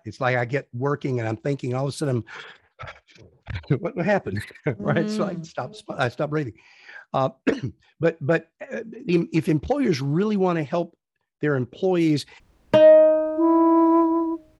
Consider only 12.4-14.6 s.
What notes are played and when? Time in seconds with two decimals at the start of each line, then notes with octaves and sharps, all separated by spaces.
12.74 D#4
13.37 E4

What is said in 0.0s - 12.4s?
It's like I get working and I'm thinking all of a sudden, I'm, what happened? right. Mm. So I mm. stop, I stop breathing. Uh, but, but uh, if employers really want to help their employees